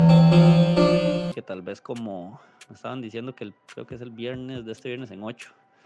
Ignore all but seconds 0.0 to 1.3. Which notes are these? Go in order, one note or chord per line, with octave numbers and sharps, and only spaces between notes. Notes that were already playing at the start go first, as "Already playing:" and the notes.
Already playing: E2
C4
F3 C4
F3 D4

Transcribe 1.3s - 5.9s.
que tal vez como me estaban diciendo que el- creo que es el viernes de este viernes en 8.